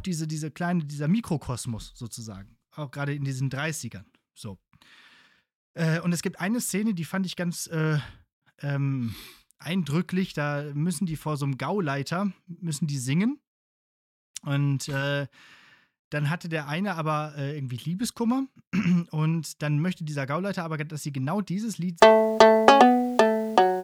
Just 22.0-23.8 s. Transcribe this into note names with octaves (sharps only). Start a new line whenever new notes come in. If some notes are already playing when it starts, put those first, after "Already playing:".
A3
A3
C#4
B3
A3
F#3